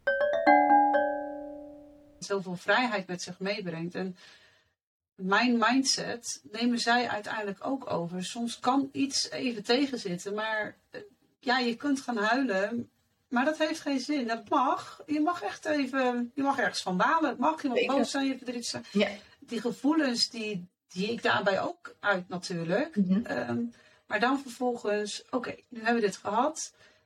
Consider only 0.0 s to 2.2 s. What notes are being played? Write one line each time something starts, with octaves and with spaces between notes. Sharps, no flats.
C#5
D5
E5
D4 D5 F#5
D4
C#5 D5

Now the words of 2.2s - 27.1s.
zoveel vrijheid met zich meebrengt. En mijn mindset nemen zij uiteindelijk ook over. Soms kan iets even tegenzitten, maar eh, ja, je kunt gaan huilen. Maar dat heeft geen zin. Dat mag. Je mag echt even, je mag ergens van balen. Het mag. Je mag boos zijn, je verdriet zijn. Ja. Die gevoelens, die, die ik daarbij ook uit natuurlijk. Mhm. Ehm, maar dan vervolgens, oké, nu hebben we dit gehad.